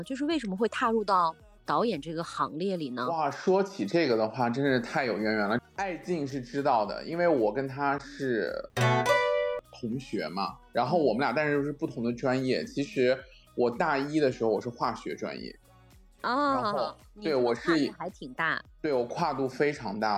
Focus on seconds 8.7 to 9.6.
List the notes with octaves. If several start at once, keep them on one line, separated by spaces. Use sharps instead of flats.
B2 A3
B4 D5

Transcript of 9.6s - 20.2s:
同学嘛。然后我们俩，但是是不同的专业。其实我大一的时候我是化学专业，啊，对我是还挺大，对我跨度非常大。